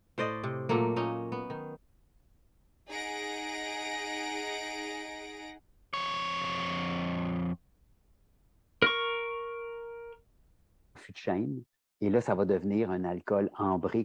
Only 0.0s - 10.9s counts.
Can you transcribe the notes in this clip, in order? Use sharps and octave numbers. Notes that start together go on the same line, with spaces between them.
A2 C5 D5 D#5
C3
A#2 F#3 A3 A#3
A#2 C#4 D#4
B3
D#3
D#4 G#4 F#5 A#6 D7
F2 C#5
A#4 C#6